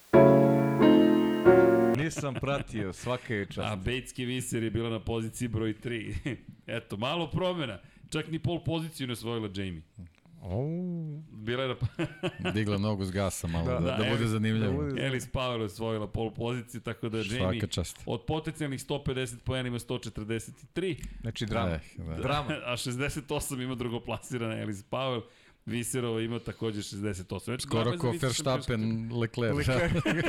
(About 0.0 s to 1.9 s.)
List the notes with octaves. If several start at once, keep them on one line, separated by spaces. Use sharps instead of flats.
C#3 F#3 A3 C#4 E4
F3 A3 C4 D#4
A#2 F#3 A#3 C#4 F#4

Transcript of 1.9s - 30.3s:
Nisam pratio, svaka je čast. A Bejtski Viser je bila na poziciji broj 3. Eto, malo promjena. Čak ni pol poziciju ne osvojila Jamie. Oh. Bila je na... Digla nogu s gasa malo, da, Da, da, da, da, bude zanimljivo. da bude- je osvojila pol poziciju, tako da Jamie čast. od potencijalnih 150 pojena ima 143, Znači drama. Eh, da. Drama. a 68 ima drugoplasirana Ellis Powell. Viserova ima takođe 68. Već Skoro dvama za ko Verstappen, Leclerc.